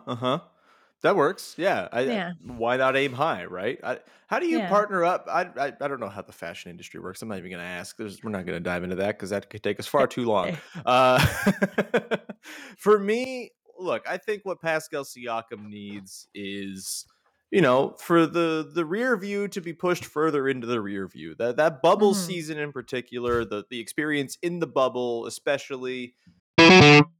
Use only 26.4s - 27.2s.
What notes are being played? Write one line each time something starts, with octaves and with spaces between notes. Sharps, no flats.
E3
F#3
D3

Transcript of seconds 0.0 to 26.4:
Uh huh. That works. Yeah. I, Yeah. Why not aim high, right? I, how do you Yeah. partner up? I, I I don't know how the fashion industry works. I'm not even going to ask. There's, we're not going to dive into that because that could take us far too long. Uh, for me, look, I think what Pascal Siakam needs is, you know, for the the rear view to be pushed further into the rear view. That that bubble Mhm. season in particular, the the experience in the bubble, especially